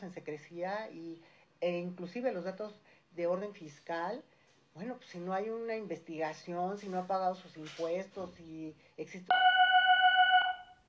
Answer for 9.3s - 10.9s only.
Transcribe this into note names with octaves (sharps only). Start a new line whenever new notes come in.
F#5